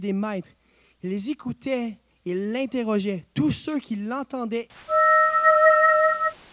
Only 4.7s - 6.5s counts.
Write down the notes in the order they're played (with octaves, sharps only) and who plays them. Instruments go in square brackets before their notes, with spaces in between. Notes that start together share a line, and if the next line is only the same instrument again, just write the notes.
[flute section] D#5 E6